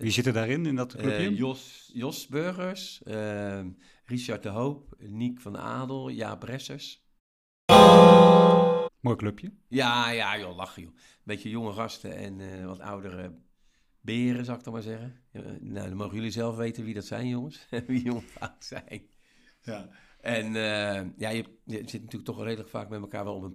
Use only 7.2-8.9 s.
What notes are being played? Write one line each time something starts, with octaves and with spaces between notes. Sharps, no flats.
F3 G3 G#3 B4